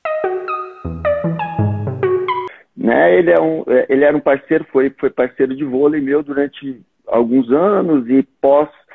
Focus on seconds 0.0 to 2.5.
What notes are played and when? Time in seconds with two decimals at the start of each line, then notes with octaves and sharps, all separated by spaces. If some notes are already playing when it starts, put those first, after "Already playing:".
0.05 D#5
0.24 F#4
0.48 D#6
0.85 E2
1.05 D5
1.24 E3
1.39 G#5
1.59 G#2
1.87 C3
2.03 F#4
2.28 B5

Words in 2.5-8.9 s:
Né? Ele, é um, é, ele era um parceiro, foi, foi parceiro de vôlei meu durante alguns anos e pós